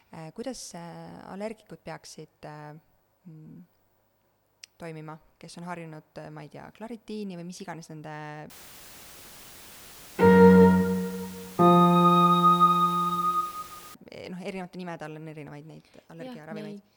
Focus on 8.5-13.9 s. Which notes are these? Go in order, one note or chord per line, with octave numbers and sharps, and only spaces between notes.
F#2 A#4
F3 D#6